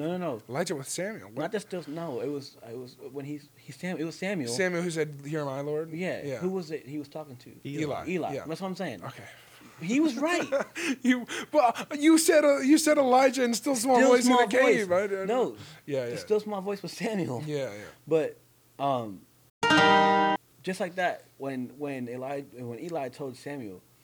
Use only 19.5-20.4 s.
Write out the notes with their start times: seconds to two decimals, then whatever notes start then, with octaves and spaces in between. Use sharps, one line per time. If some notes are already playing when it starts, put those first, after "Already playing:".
19.63 A#4
19.70 D#4
19.77 G3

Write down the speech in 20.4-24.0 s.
just like that, when when Eli when Eli told Samuel,